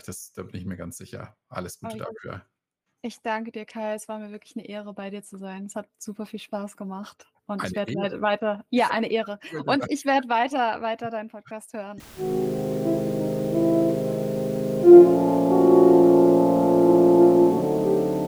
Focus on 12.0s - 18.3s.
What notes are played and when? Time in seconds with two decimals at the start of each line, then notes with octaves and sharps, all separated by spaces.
12.18 C3 D#3 G#3 C4 F#4
12.85 E4
13.18 D#4
13.51 E4
14.84 A#2 F3 A3 C#4 F4
15.51 F#4
16.84 E4
17.17 F4
17.50 D3 F#3 A3 C4 D#4 F#4
17.84 G4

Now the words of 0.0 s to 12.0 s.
Das, da bin ich mir ganz sicher. Alles Gute oh, dafür. Ich danke dir, Kai. Es war mir wirklich eine Ehre, bei dir zu sein. Es hat super viel Spaß gemacht. Und eine ich werde halt weiter, ja, eine Ehre. Und ich werde weiter, weiter deinen Podcast hören.